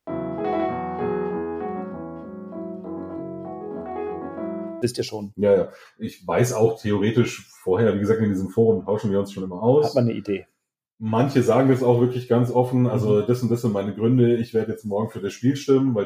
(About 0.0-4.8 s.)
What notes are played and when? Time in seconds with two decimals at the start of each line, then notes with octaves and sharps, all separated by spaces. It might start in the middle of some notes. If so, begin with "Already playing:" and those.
0.07 E2 C#3 F#3 E4
0.37 G#2 E3 G#4
0.44 F#4
0.53 E4
0.60 F#4
0.69 E2 B2 F#3
0.99 E2 B2 F#3 G#4
1.30 E2 E3
1.60 G#2 F#3 F#4
1.76 C#4
1.91 E2 E3
2.22 G#2 F#3
2.52 G#2 F#3 E4
2.84 F#2 E3 E4
2.97 C#4
3.09 E4
3.15 F#2 C#3 F#3
3.44 G#2 E3 F#4
3.61 G#4
3.71 C#4
3.76 E2 E3 E4
3.86 F#4
3.96 G#4
4.07 F#2 E3 F#4
4.21 C#4
4.37 G#2 F#3 E4